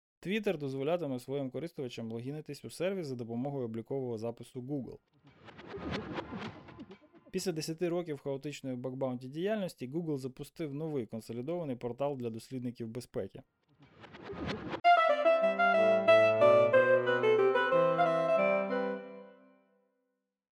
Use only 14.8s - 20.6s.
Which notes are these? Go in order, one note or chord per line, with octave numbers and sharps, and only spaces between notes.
F5
E5
C4 D5
E5
G3 E5
F5
A2 E5
A2 E5
B2 D5
B2 C5
C4 B4
A4
C4 G4
B4
E3 C5
F5
C4 E5
E5
G3 D5
C4 B4